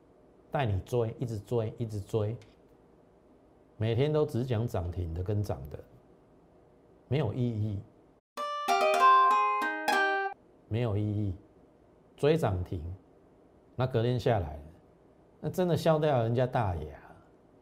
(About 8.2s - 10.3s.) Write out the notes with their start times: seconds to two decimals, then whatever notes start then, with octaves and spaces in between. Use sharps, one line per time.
8.37 D5
8.68 G4 F5
8.81 D#5
8.94 F5
9.00 C5
9.31 G#4
9.62 D#4
9.88 G#5
9.92 G4 G5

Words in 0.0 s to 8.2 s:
带你追，一直追，一直追，每天都只讲涨停的跟涨的，没有意义，